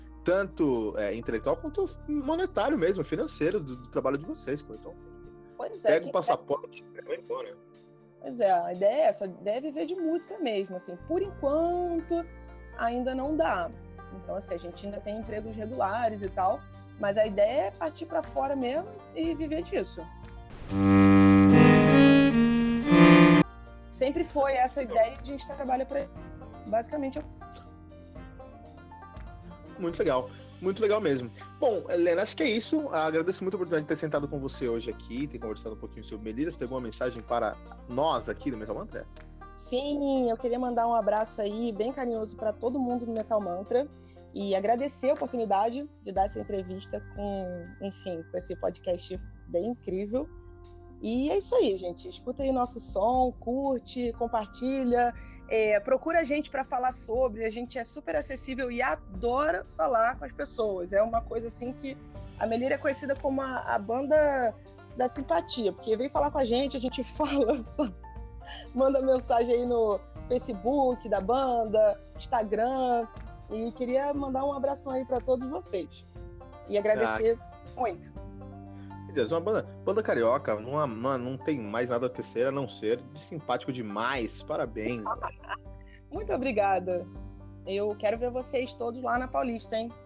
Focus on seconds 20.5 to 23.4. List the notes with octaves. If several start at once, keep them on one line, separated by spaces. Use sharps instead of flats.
G2
D#3 G#3 B3
C#4
A#3
E3 F3 D4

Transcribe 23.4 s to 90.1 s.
Sempre foi essa ideia de a gente trabalha para basicamente. Muito legal. Muito legal mesmo. Bom, Helena, acho que é isso. Agradeço muito a oportunidade de ter sentado com você hoje aqui, ter conversado um pouquinho sobre Melira. Você tem alguma mensagem para nós aqui do Metal Mantra? Sim, eu queria mandar um abraço aí bem carinhoso para todo mundo do Metal Mantra e agradecer a oportunidade de dar essa entrevista com, enfim, com esse podcast bem incrível. E é isso aí, gente. Escuta aí nosso som, curte, compartilha, é, procura a gente para falar sobre. A gente é super acessível e adora falar com as pessoas. É uma coisa assim que a Melira é conhecida como a, a banda da simpatia, porque vem falar com a gente, a gente fala, manda mensagem aí no Facebook da banda, Instagram. E queria mandar um abração aí para todos vocês. E agradecer ah. muito. Deus, uma banda, banda carioca, não, não, não tem mais nada a ser a não ser de simpático demais. Parabéns. Muito obrigada. Eu quero ver vocês todos lá na Paulista, hein?